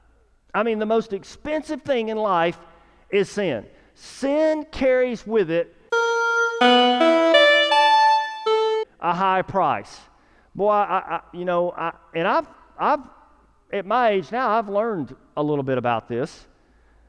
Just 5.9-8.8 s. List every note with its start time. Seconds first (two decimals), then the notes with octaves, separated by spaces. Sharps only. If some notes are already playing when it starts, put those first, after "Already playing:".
5.93 A#4
6.61 B3
7.01 E4
7.34 D5
7.72 A5
8.47 A4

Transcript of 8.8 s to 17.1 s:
a high price. Boy, I, I you know, I, and I've, I've, at my age now, I've learned a little bit about this.